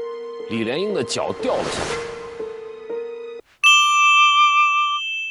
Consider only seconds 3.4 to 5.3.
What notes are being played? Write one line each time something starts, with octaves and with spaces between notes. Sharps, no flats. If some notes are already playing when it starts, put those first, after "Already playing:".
D6 E7 G7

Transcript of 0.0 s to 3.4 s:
李莲英的脚掉了下来。